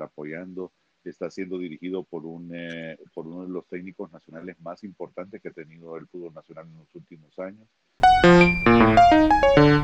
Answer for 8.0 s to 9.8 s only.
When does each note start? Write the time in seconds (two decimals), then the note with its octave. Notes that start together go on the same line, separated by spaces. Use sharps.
8.03 F#5
8.24 F3
8.41 D7
8.66 A#2
8.80 A2
8.97 F5
9.12 D#4
9.31 G#5
9.43 C#5
9.57 D3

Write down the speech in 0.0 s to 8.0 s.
apoyando, está siendo dirigido por, un, por uno de los técnicos nacionales más importantes que ha tenido el fútbol nacional en los últimos años.